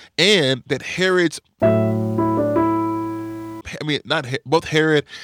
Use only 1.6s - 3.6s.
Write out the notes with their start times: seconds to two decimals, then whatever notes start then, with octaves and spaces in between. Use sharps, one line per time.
1.62 A2 F#3 A3 E5
2.18 E4
2.37 D4
2.56 E4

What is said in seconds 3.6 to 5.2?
I mean, not both Herod